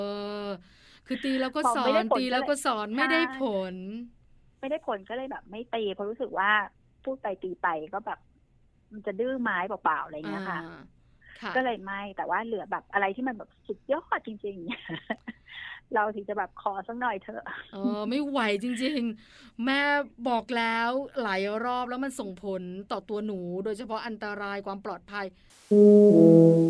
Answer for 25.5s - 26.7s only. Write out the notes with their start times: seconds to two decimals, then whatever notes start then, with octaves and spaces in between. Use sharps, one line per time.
25.71 G#3
26.11 E3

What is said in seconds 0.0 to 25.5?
อคือตีแล้วก็พอสอไม่ได้นผลตีแล้วก็สอนก็เลยไม่ได้ใช่ผลไม่ได้ผลก็เลยแบบไม่ตีเพราะรู้สึกว่าพูดไปตีไปก็แบบมันจะดื้อไม้เปล่าๆอะไรเงี้ยค่ะอ่าค่ะก็เลยไม่แต่ว่าเหลือแบบอะไรที่มันแบบสุดยอดจริงๆ เราถึงจะแบบขอสักหน่อยเถอะเออ ไม่ไหวจริงๆ แม่บอกแล้วหลายรอบแล้วมันส่งผลต่อตัวหนู โดยเฉพาะอันตรายความปลอดภัย